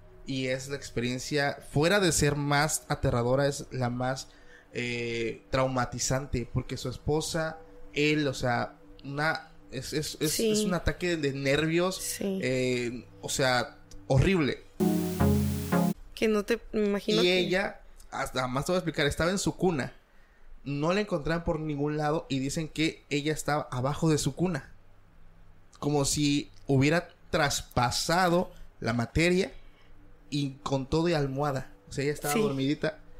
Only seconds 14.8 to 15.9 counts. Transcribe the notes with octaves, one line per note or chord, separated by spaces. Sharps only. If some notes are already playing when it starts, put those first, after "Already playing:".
Already playing: F#2 F3 G#3 D#4 F#4
F2 C#3 G#3
C#3 F3 G#3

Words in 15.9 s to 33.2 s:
Que no te me imagino. Y que- ella, hasta más te voy a explicar, estaba en su cuna. No la encontraban por ningún lado y dicen que ella estaba abajo de su cuna. Como si hubiera traspasado la materia y con todo y almohada. O sea, ella estaba Sí. dormidita